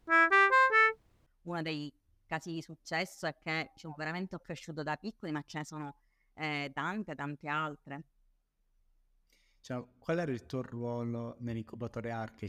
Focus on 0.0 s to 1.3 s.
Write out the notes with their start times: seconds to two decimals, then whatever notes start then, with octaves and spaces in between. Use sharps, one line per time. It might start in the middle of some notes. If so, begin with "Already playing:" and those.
0.10 E4
0.31 G4
0.51 C5
0.72 A4